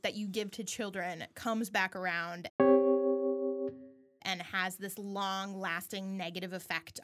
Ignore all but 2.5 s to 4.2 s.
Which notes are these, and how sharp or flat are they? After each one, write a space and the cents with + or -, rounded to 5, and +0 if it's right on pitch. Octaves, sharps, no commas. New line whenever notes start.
C4 +0 G4 +20 C#5 +0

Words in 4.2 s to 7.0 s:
and has this long lasting negative effect